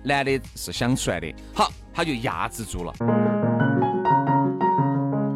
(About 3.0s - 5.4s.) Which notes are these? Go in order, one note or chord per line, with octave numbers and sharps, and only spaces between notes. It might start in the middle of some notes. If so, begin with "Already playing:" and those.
Already playing: A#2
G#3
G#3
A#2
C#3 F#6
F#3
G#5
F#3
A#5
C#3
C#3 A#5
F#3
F#3 A#5
C#3
C#3
G#3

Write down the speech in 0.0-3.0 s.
男的是想出来的。好，他就压制住了。